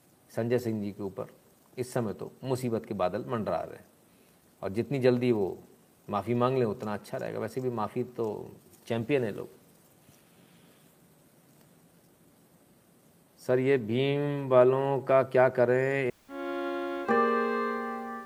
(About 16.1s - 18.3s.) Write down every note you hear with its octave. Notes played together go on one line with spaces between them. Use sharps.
C#4 F4
A#3 G4 G#4 C5 D5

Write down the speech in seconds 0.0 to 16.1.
संजय सिंह जी के ऊपर इस समय तो मुसीबत के बादल मंडरा रहे हैं। और जितनी जल्दी वो माफ़ी मांग लें, उतना अच्छा रहेगा। वैसे भी माफ़ी तो चैंपियन है लोग। सर, ये भीम वालों का क्या करें?